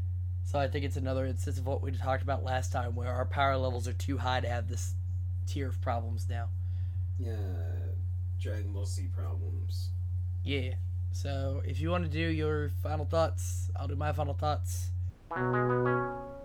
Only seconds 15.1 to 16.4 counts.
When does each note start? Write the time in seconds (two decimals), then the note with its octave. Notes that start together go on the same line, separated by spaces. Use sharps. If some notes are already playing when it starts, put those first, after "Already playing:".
15.31 E3
15.36 B2 F#3
15.53 G#3
15.70 B3
15.85 C#4